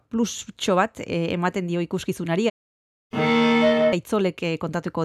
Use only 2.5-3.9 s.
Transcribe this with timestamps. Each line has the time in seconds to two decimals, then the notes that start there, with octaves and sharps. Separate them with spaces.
3.14 D#3 A#3 A4
3.61 D#5